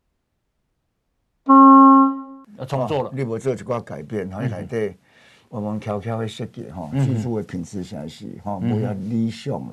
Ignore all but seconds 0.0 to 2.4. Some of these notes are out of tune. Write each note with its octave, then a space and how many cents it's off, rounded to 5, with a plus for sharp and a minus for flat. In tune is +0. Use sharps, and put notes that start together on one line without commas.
C#4 -40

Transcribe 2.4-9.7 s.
重做了，你无做一寡改变，然后来对我们悄悄的设计哈，技术的品质下是哈，不要理想了。